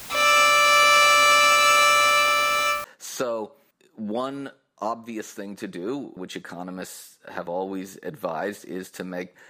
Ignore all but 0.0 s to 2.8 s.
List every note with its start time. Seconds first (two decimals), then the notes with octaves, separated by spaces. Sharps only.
0.14 D5 E6